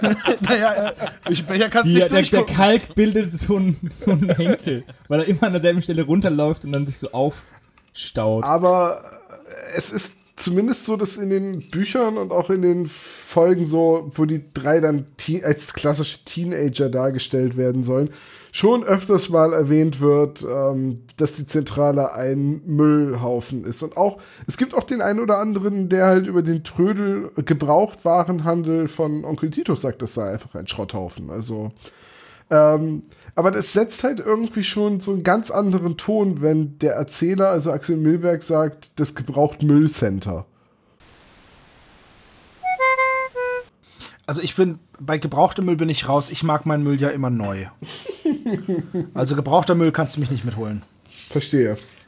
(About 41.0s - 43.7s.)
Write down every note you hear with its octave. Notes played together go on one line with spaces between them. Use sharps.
F#5
C5
C5
B4